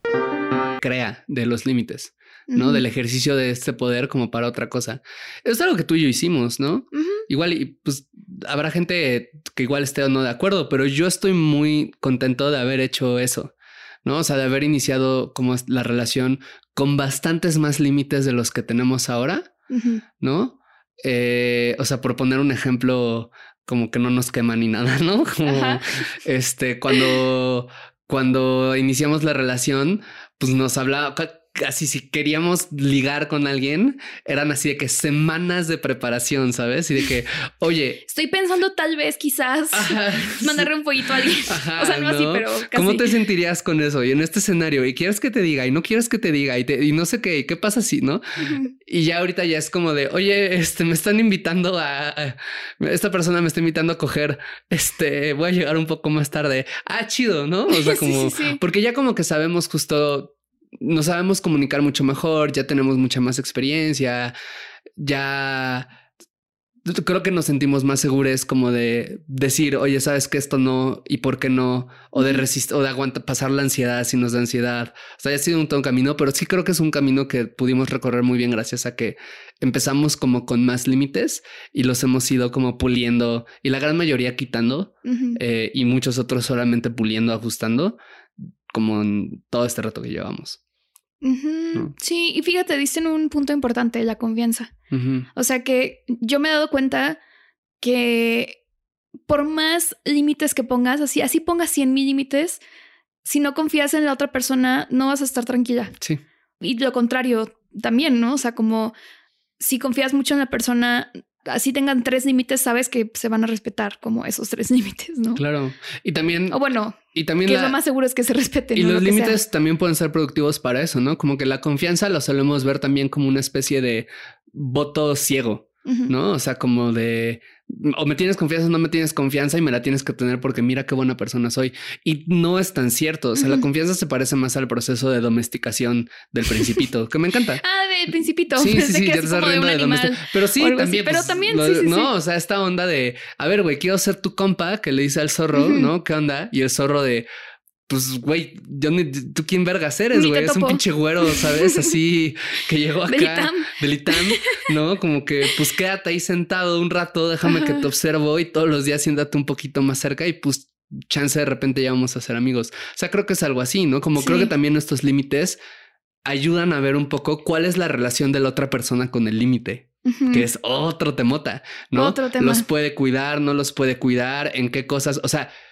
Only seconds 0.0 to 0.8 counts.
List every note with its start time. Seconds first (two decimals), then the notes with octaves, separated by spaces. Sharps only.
0.05 A#4
0.14 C3 G4
0.32 D4
0.51 C3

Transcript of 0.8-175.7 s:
crea de los límites. ¿No? Del ejercicio de este poder como para otra cosa. Es algo que tú y yo hicimos, ¿no? Igual, y pues habrá gente que igual esté o no de acuerdo, pero yo estoy muy contento de haber hecho eso, ¿no? O sea, de haber iniciado como la relación con bastantes más límites de los que tenemos ahora, ¿no? Eh, o sea, por poner un ejemplo como que no nos quema ni nada, ¿no? Como este, cuando, cuando iniciamos la relación, pues nos hablaba, Casi si queríamos ligar con alguien, eran así de que semanas de preparación, ¿sabes? Y de que, oye. Estoy pensando tal vez quizás mandarle un pollito a alguien. o sea, no, así, pero ¿Cómo te sentirías con eso? Y en este escenario, y quieres que te diga, y no quieres que te diga, y, y no sé qué, ¿qué pasa si, no? Y ya ahorita ya es como de, oye, este, me están invitando a, esta persona me está invitando a coger, este, voy a llegar un poco más tarde. Ah, chido, ¿no? O sea, como, porque ya como que sabemos justo nos sabemos comunicar mucho mejor, ya tenemos mucha más experiencia, ya creo que nos sentimos más seguros como de decir, oye, sabes que esto no y por qué no, o de resistir o de aguantar, pasar la ansiedad si nos da ansiedad. O sea, ha sido un todo camino, pero sí creo que es un camino que pudimos recorrer muy bien gracias a que empezamos como con más límites y los hemos ido como puliendo y la gran mayoría quitando eh, y muchos otros solamente puliendo, ajustando como en todo este rato que llevamos. Sí, y fíjate, dicen un punto importante, la confianza. O sea que yo me he dado cuenta que por más límites que pongas, así, así pongas 100 mil límites, si no confías en la otra persona, no vas a estar tranquila. Sí. Y lo contrario también, ¿no? O sea, como si confías mucho en la persona, así tengan tres límites, sabes que se van a respetar como esos tres límites, ¿no? Claro. Y también. O bueno, y también que lo más seguro es que se respeten. Y los límites también pueden ser productivos para eso, ¿no? Como que la confianza lo solemos ver también como una especie de voto ciego, ¿no? O sea, como de o me tienes confianza o no me tienes confianza y me la tienes que tener porque mira qué buena persona soy. Y no es tan cierto. O sea, la confianza se parece más al proceso de domesticación del principito, que me encanta. ah, del principito. Sí, sí, sí, ya te estás riendo de, domesticación. Pero sí, también. Pero pues, también, sí, sí, No, o sea, esta onda de, a ver, güey, quiero ser tu compa que le dice al zorro, ¿no? ¿Qué onda? Y el zorro de, pues, güey, yo ni, tú quién vergas eres, güey. Es un pinche güero, ¿sabes? Así que llegó acá. Del ITAM. ¿no? Como que, pues, quédate ahí sentado un rato, déjame que te observo y todos los días siéntate un poquito más cerca y pues, chance de repente ya vamos a ser amigos. O sea, creo que es algo así, ¿no? Como creo que también estos límites ayudan a ver un poco cuál es la relación de la otra persona con el límite. Que es otro temota, ¿no? Otro tema. Los puede cuidar, no los puede cuidar, en qué cosas, o sea,